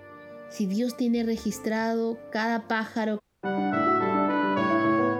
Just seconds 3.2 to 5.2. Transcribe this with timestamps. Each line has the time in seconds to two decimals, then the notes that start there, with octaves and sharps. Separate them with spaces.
3.43 G3 F#5
3.57 D4
3.72 A2 E5
3.86 F#4
4.00 G3 A4
4.14 D4
4.28 D4 B4
4.42 G3
4.56 A2 C#5
4.70 E4
4.84 A2
4.98 B3